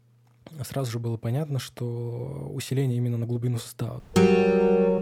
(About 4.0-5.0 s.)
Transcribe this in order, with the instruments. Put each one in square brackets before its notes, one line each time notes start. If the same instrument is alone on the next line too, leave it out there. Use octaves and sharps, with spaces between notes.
[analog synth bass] F#3 [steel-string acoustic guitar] G3 [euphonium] A#4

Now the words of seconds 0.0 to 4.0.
сразу же было понятно, что усиление именно на глубину состава.